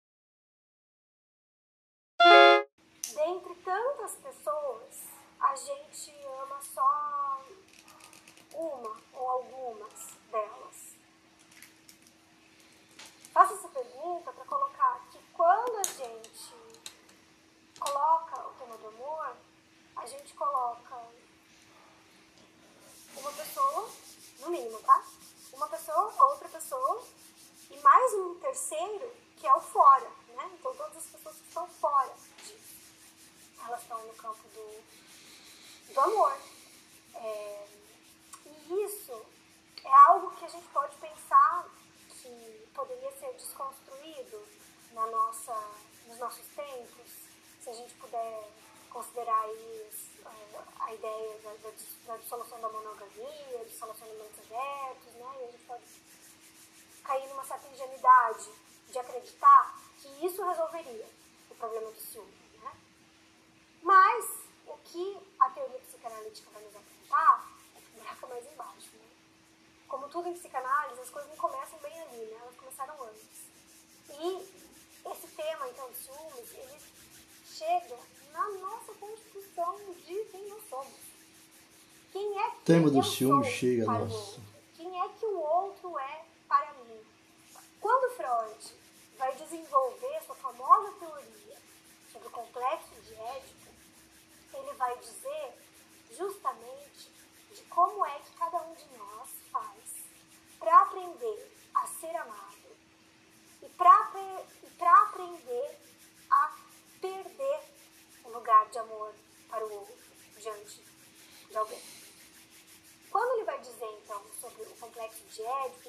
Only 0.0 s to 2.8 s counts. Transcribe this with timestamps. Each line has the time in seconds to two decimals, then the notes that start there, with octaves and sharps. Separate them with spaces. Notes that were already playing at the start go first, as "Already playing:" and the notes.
2.20 F5
2.24 F4
2.29 G#4
2.34 C#5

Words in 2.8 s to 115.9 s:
dentre tantas pessoas a gente ama só uma ou algumas delas? Faço essa pergunta para colocar que quando a gente coloca o tema do amor, a gente coloca uma pessoa, no mínimo, tá? Uma pessoa, outra pessoa e mais um terceiro que é o fora, né? Então todas as pessoas que estão fora disso, elas estão no campo do do amor. É, e isso é algo que a gente pode pensar que poderia ser desconstruído na nossa, nos nossos tempos, se a gente puder é, a ideia da, da, da dissolução da monogamia, dos relacionamentos abertos, né? E a gente pode cair numa certa ingenuidade de acreditar que isso resolveria o problema do ciúme, né? Mas o que a teoria psicanalítica vai nos apontar é que buraco é mais embaixo. Né? Como tudo em psicanálise, as coisas não começam bem ali, né? elas começaram antes. E esse tema, então, de ciúmes, ele chega na nossa constituição de quem nós somos. Quem é que o tema do ciúme chega nossa. Quem é que o outro é para mim? Quando Freud vai desenvolver sua famosa teoria sobre o complexo de Édipo, ele vai dizer justamente de como é que cada um de nós faz para aprender a ser amado e para aprender a perder o lugar de amor para o outro diante de alguém. Quando ele vai dizer, então, sobre o complexo de Édipo,